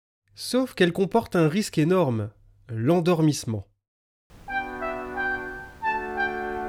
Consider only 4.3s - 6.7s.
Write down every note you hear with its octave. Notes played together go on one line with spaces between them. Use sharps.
B3 D4 F#4 G5
E5
G5
A3 D4 F#4 A5
G5